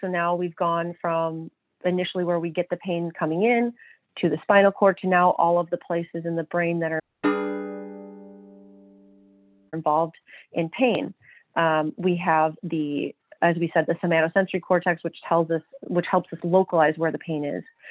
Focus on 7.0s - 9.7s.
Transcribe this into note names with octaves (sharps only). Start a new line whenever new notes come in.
G3 D4 G#4 B4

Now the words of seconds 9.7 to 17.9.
involved in pain. Um, we have the as we said, the somatosensory cortex, which tells us, which helps us localize where the pain is.